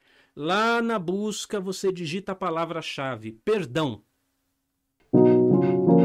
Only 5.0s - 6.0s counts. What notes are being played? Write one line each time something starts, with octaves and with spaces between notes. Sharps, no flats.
B2 F#3 B3 D#4 F#4
C#3 F#3 C#4 F4
F3 A#3 C#4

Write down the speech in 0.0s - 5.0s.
Lá na busca você digita a palavra-chave perdão.